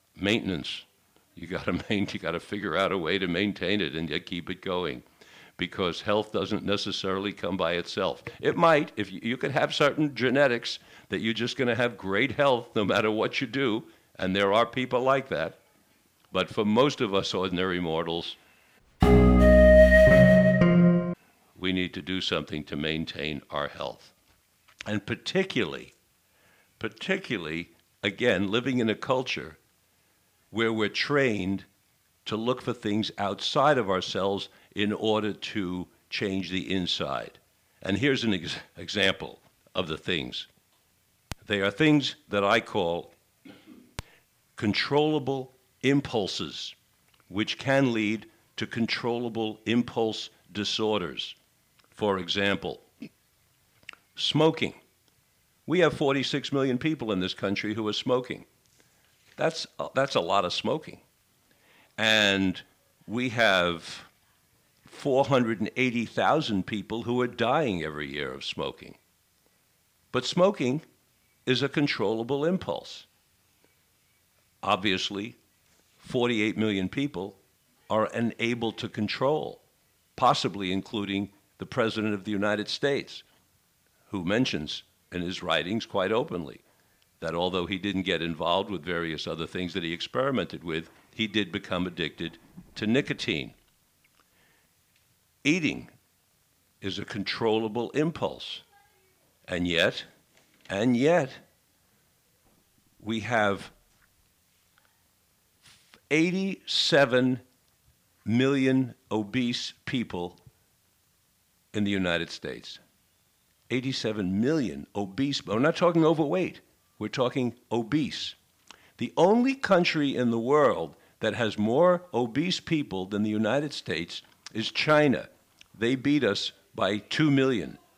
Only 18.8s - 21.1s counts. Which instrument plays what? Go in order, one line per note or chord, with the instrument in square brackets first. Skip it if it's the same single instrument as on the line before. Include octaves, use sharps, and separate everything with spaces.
[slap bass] B1 [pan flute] G#4
[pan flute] D#5
[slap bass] C3 F#3
F3